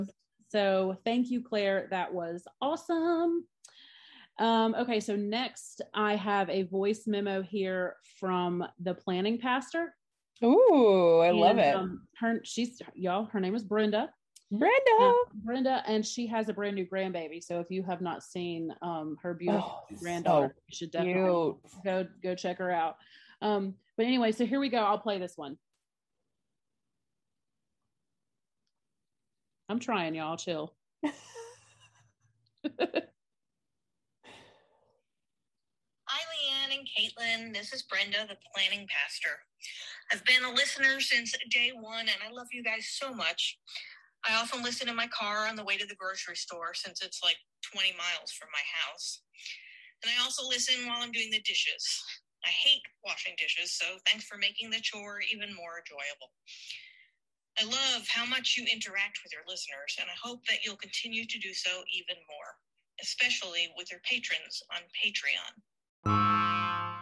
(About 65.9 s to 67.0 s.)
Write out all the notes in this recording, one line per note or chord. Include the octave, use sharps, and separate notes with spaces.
G#2 F3 C#6 E6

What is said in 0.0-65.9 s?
Yes. So thank you, Claire. That was awesome. Um, okay, so next I have a voice memo here from the planning pastor. Ooh, I and, love it. Um, her, she's y'all. Her name is Brenda. Brenda. Uh, Brenda, and she has a brand new grandbaby. So if you have not seen um, her beautiful oh, granddaughter, so you should definitely cute. go go check her out. Um, but anyway, so here we go. I'll play this one. I'm trying, y'all. Chill. Hi, Leanne and Caitlin. This is Brenda, the planning pastor. I've been a listener since day one, and I love you guys so much. I often listen in my car on the way to the grocery store since it's like 20 miles from my house. And I also listen while I'm doing the dishes. I hate washing dishes, so thanks for making the chore even more enjoyable. I love how much you interact with your listeners, and I hope that you'll continue to do so even more, especially with your patrons on Patreon.